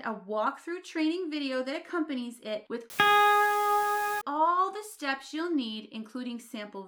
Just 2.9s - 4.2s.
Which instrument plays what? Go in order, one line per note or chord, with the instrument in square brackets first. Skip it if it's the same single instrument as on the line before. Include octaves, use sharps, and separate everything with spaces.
[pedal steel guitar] G#4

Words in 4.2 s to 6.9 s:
all the steps you'll need, including sample